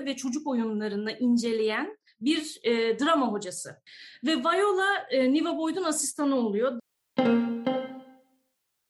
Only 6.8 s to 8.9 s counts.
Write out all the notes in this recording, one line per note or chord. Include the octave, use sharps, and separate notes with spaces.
C4
A#3
C4